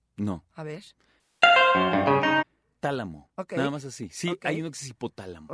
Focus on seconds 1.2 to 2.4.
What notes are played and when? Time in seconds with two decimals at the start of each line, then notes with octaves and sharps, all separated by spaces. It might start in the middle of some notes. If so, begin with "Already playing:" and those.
1.43 F5
1.56 C5
1.75 F#2
1.93 G2
2.07 C#3
2.23 D#4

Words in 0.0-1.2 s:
No, A ver,